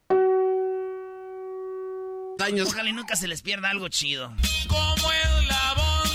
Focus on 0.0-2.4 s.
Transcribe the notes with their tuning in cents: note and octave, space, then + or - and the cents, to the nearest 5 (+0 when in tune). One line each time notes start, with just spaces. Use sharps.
F#4 +30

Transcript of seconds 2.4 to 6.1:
Eh, años? Ojalá y nunca se les pierda algo chido. Como eslabón